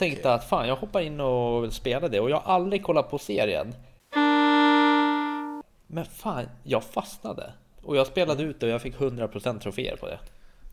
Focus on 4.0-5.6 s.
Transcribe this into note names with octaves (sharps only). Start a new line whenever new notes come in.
D4 A#4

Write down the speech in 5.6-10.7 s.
Men fan, jag fastnade. Och jag spelade ut det och jag fick 100% troféer på det.